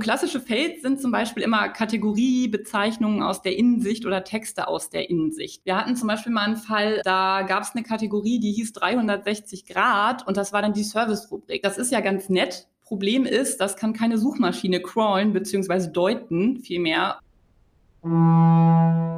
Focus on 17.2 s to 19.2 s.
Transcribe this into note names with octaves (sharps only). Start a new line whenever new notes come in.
E3